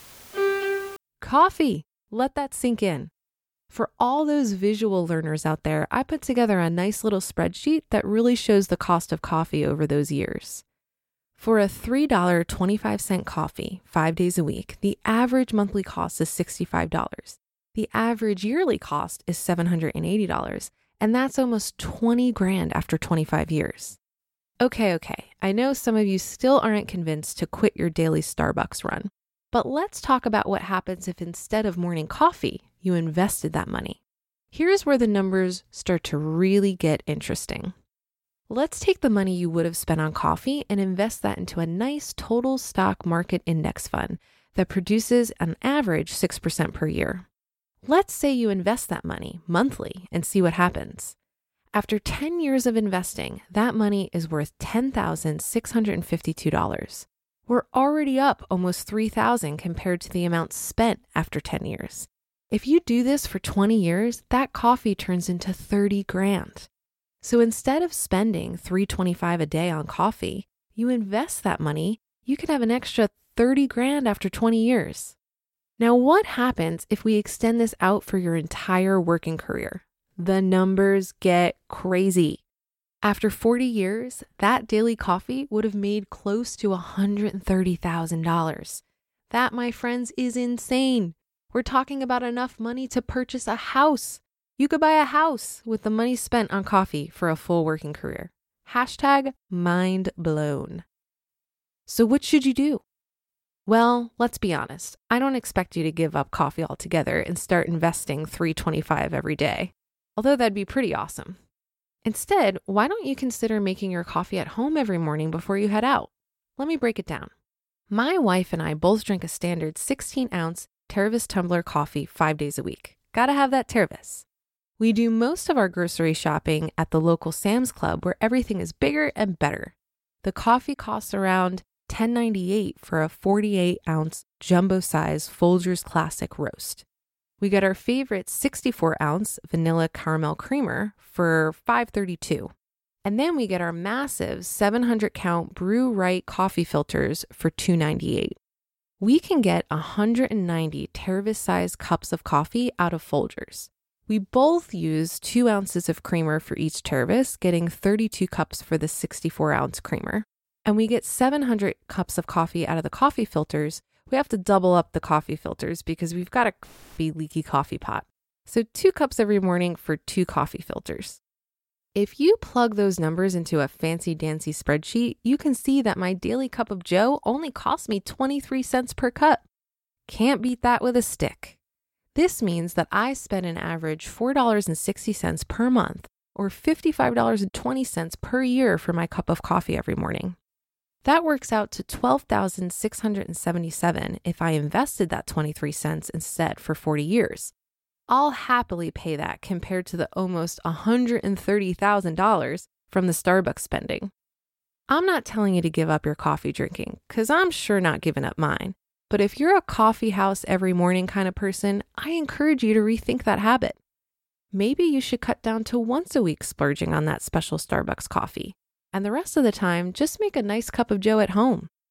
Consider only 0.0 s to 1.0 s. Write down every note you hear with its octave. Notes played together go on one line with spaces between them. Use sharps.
G4